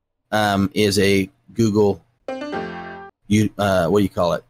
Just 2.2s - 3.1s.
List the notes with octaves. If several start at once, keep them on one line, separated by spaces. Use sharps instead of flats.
C4
D4
F2 F3 A3 G4